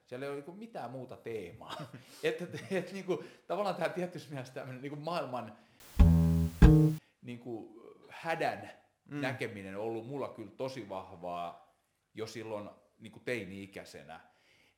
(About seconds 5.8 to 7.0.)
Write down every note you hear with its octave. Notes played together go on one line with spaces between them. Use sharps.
E2
D3 D#3